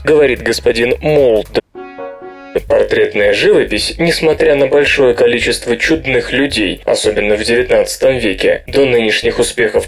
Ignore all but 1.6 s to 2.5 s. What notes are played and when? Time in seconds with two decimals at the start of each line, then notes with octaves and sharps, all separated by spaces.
1.75 C#4 F#4
1.98 A#4 C#5 F#5
2.21 C#4 F#4